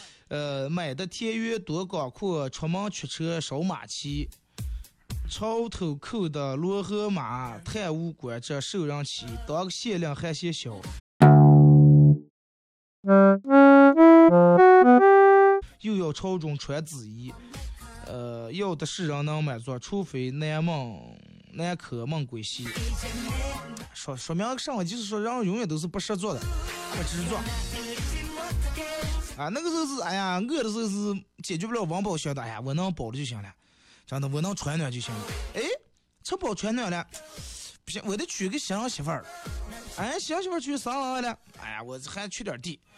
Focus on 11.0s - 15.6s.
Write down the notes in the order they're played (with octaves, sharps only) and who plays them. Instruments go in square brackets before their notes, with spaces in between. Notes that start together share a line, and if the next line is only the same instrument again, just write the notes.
[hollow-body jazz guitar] D2
[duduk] G3
C#4
E4
F3
F#4
B3
G4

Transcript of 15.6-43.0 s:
又要朝中穿紫衣。呃，要的是人能满足，除非南梦南柯梦归西。说说明什么？就是说人永远都是不识做的，不执着。啊，那个时候是哎呀，饿的时候是解决不了温饱想的，哎呀，我能饱了就行了，真的我能穿暖就行了。哎，吃饱穿暖了，不行，我得娶个新媳妇儿。哎，新媳妇儿娶生儿了，哎呀，我还缺点地，